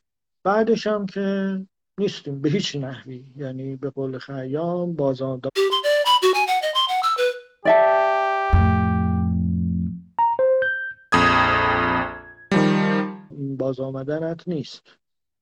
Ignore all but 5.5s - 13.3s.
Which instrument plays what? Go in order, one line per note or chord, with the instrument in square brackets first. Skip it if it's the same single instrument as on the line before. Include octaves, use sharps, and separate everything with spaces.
[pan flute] G4
C6
D5
B5
F#4
G#5
F#5
D#5
C6
F#5
E6
B4
[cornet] G4 [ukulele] D5 E5 A5
[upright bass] F2 A2
[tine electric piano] A#5
C5
G6
[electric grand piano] A#1 F2 D#6 G#6
D#3 F3 G3